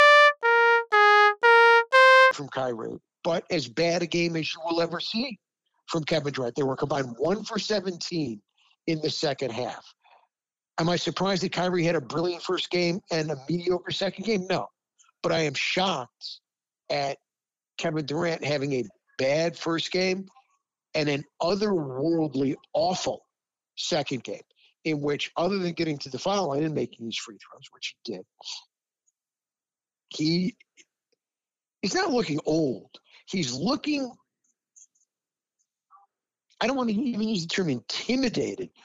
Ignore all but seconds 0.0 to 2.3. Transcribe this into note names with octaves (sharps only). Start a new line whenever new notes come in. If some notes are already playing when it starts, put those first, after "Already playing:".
Already playing: D5
A#4
G#4
A#4
C5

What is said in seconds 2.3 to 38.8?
from Kyrie, but as bad a game as you will ever see from Kevin Durant. They were combined one for 17 in the second half. Am I surprised that Kyrie had a brilliant first game and a mediocre second game? No. But I am shocked at Kevin Durant having a bad first game and an otherworldly awful second game in which, other than getting to the foul line and making these free throws, which he did, he he's not looking old. He's looking I don't want to even use the term intimidated,